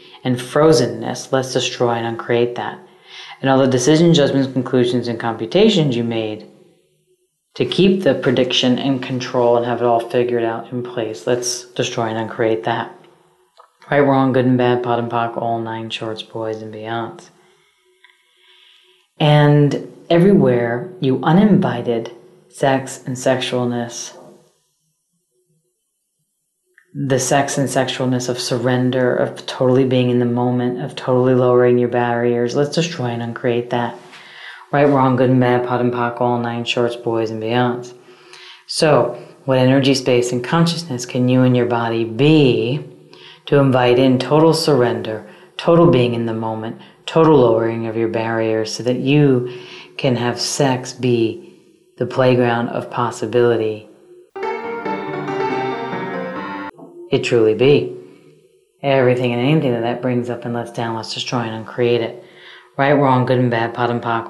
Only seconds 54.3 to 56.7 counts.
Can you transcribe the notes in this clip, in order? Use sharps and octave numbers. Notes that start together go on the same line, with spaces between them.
G4
A#3 A4
G2 A#4
G3 A4
D3
F#4
C3 G4
A4
C3 G4
A#3
F#3
C4
G2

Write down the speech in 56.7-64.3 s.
it truly be? everything and anything that that brings up and lets down, let's destroy and uncreate it. Right, wrong, good and bad, POD and POC,